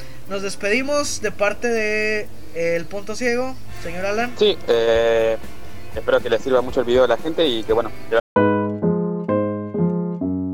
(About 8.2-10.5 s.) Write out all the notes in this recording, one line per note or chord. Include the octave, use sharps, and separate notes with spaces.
G#2 B4
F3 G#3
G#2 C5
F3 G#3
F#2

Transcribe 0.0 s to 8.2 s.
nos despedimos de parte de el punto ciego señor Alan. Sí eh, espero que les sirva mucho el video a la gente y que bueno que lo